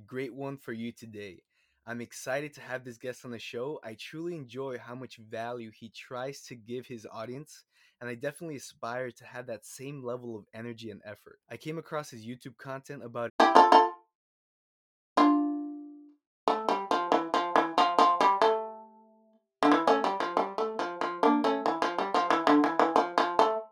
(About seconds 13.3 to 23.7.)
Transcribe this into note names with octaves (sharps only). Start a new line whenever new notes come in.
E4 G4
F4 A4
F4 A4
D4 F4
A3
G3
F3
E3
F3
E3
F3
F3
G3
A3
D3
E3
A3 C#4
G3
F3
G3
A3
F3
F3
A#3 D4
A3 C#4
E3
F3
G3
F3
E3
D3
E3
E3
F3
F3
A3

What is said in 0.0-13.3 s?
great one for you today. I'm excited to have this guest on the show. I truly enjoy how much value he tries to give his audience, and I definitely aspire to have that same level of energy and effort. I came across his YouTube content about